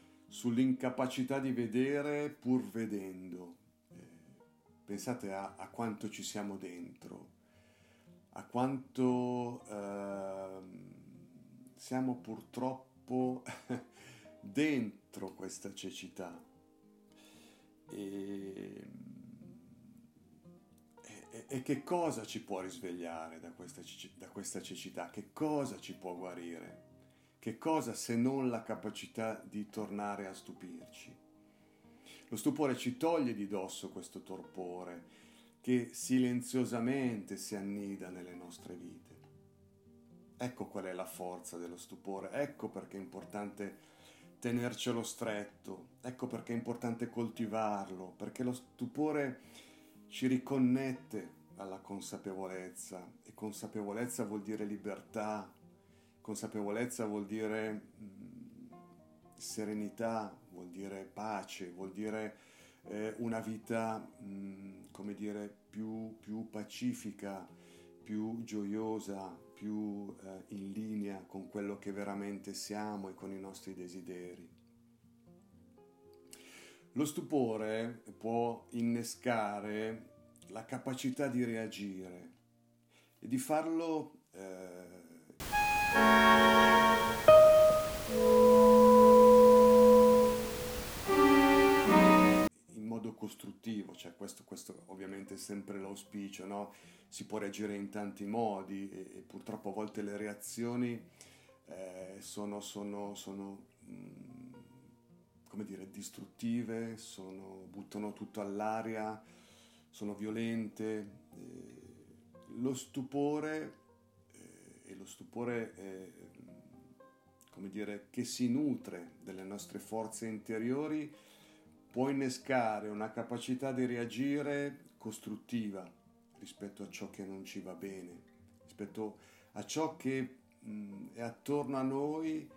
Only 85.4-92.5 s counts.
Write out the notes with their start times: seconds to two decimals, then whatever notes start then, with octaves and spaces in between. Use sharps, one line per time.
85.53 G#5
85.95 A3 C#4 F#4 A#4 C#5 G6
87.28 D#5
88.10 A3 B4
91.07 C#4 D4 G4
91.87 F#3 G#3 B3 D#4